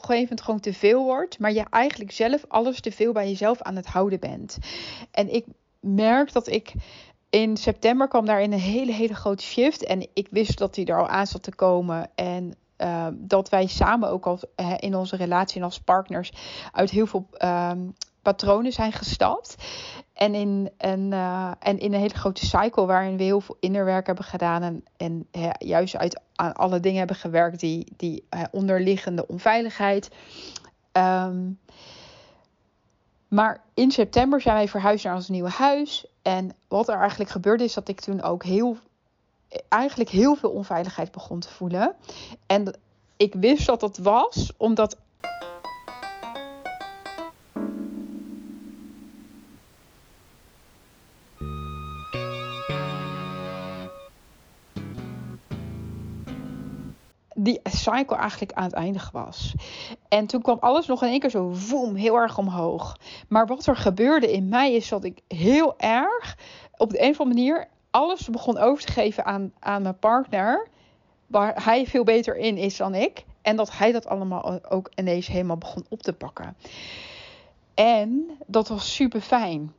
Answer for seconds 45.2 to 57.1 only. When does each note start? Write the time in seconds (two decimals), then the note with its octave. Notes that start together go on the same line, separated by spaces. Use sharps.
45.24 F5
45.41 F3
45.64 B5
45.88 B3
46.03 G4
46.23 A#3
46.35 C#4
46.65 F#5
46.81 G4
47.06 G4
47.18 E4
47.56 G#3 A#3 C#4 D4 E4
51.41 D2 D#6
52.14 B2 C#5
52.69 F#2 D3
54.76 G2 C#3 E3
54.97 D2 B2 F#3 G#3
55.51 E2 A2 C#3 G3
56.27 G#1 C#2 B3 C4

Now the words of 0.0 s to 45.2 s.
gegeven moment gewoon te veel wordt, maar je eigenlijk zelf alles te veel bij jezelf aan het houden bent. En ik merk dat ik in september kwam daar in een hele, hele grote shift. En ik wist dat hij er al aan zat te komen. En uh, dat wij samen ook al in onze relatie en als partners uit heel veel uh, patronen zijn gestapt. En in, een, uh, en in een hele grote cycle waarin we heel veel innerwerk hebben gedaan. En, en juist uit aan alle dingen hebben gewerkt die, die onderliggende onveiligheid. Um, maar in september zijn wij verhuisd naar ons nieuwe huis. En wat er eigenlijk gebeurde is dat ik toen ook heel, eigenlijk heel veel onveiligheid begon te voelen. En ik wist dat dat was omdat